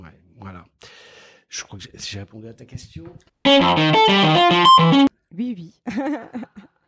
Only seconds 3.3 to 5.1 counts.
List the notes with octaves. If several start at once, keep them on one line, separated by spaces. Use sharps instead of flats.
C#4
F2
D#3
A4
G3
D#3
F4
F3
C6
E3
C#4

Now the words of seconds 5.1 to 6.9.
Oui, oui.